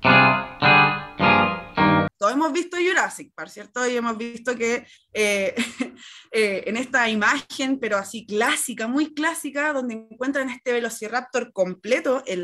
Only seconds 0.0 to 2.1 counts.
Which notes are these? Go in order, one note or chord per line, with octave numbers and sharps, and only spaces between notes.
C3 G3 D4 F4 G#4
D3 G3 D4 G#4
G2 F3 A#3 F4 G#4
G2 D#3 A#3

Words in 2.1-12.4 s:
Todos hemos visto Jurassic Park, ¿cierto? Y hemos visto que eh, eh, en esta imagen, pero así clásica, muy clásica, donde encuentran este velociraptor completo en